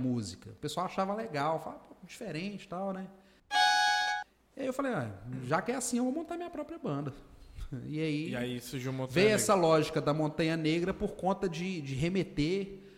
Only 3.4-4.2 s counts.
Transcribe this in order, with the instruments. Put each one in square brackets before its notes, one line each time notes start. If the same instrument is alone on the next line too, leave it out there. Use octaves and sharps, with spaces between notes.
[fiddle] F#5 G#5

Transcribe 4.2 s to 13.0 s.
E aí eu falei, ah, já que é assim, eu vou montar minha própria banda. E aí, E aí surgiu uma veio essa lógica da Montanha Negra por conta de, de remeter